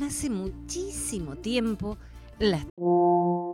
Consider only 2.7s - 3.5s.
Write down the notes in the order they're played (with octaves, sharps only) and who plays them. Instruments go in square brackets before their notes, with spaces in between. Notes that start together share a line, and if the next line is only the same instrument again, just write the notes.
[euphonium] F3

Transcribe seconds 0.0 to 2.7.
hace muchísimo tiempo las